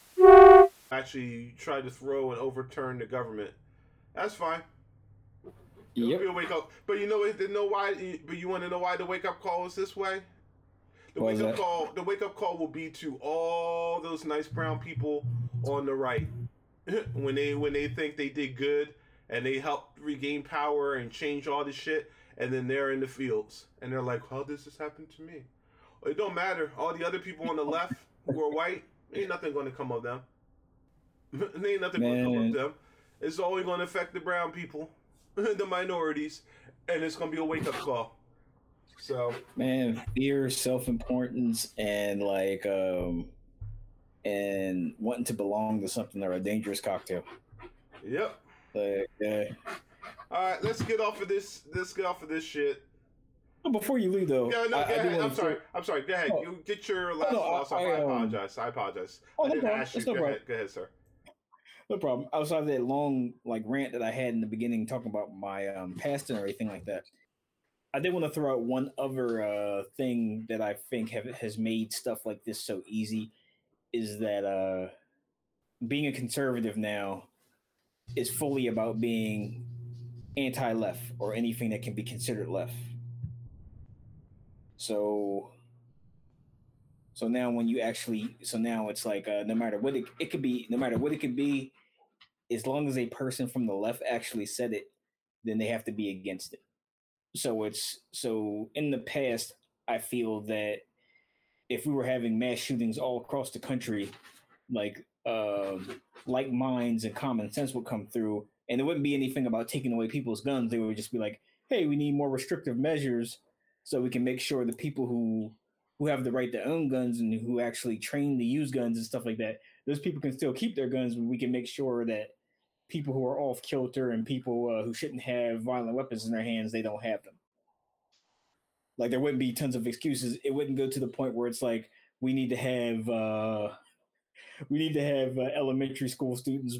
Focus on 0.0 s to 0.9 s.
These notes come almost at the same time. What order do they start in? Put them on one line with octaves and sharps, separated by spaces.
F#4 G4 F5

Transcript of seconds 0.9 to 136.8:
actually try to throw and overturn the government. That's fine. It'll be a wake up. But you know, know why? But you want to know why the wake up call is this way? The wake up call. The wake up call will be to all those nice brown people on the right when they when they think they did good and they helped regain power and change all this shit, and then they're in the fields and they're like, "How does this happen to me?" It don't matter. All the other people on the left who are white, ain't nothing going to come of them. ain't nothing going to come of them. It's only going to affect the brown people, the minorities, and it's going to be a wake up call. So man, fear, self importance, and like um, and wanting to belong to something are a dangerous cocktail. Yep. Like, uh, all right, let's get off of this. Let's get off of this shit. Before you leave, though, yeah, no, I, I I'm sorry. Say, I'm sorry. Go ahead. Oh, you get your last no, thoughts. I, I, I, um, apologize. I apologize. Oh, I no ask you. No go, ahead. go ahead, sir. No problem. Outside of that long like rant that I had in the beginning, talking about my um, past and everything like that, I did want to throw out one other uh, thing that I think have, has made stuff like this so easy is that uh, being a conservative now is fully about being anti-left or anything that can be considered left. So, so now when you actually, so now it's like uh, no matter what it, it could be, no matter what it could be, as long as a person from the left actually said it, then they have to be against it. So it's so in the past i feel that if we were having mass shootings all across the country like uh, like minds and common sense would come through and it wouldn't be anything about taking away people's guns. They would just be like hey we need more restrictive measures so we can make sure the people who who have the right to own guns and who actually train to use guns and stuff like that those people can still keep their guns and we can make sure that people who are off kilter and people uh, who shouldn't have violent weapons in their hands, they don't have them. Like there wouldn't be tons of excuses. It wouldn't go to the point where it's like we need to have uh, we need to have uh, elementary school students